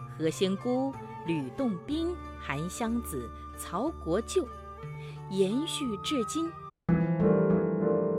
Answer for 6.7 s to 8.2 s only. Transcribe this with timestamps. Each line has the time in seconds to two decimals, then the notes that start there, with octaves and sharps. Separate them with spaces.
6.89 E3 F3
7.20 G3 A3 D4 F4 A#4
7.50 E3 F3
7.80 A3 D4 F4 A#4